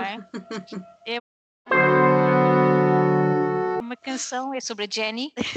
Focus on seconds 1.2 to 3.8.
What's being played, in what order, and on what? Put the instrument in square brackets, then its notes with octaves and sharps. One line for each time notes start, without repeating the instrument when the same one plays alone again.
[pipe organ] D3 F#3 [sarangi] B3 [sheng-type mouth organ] F#4 A4 [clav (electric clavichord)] C5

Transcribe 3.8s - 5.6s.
uma canção, é sobre a Jenny,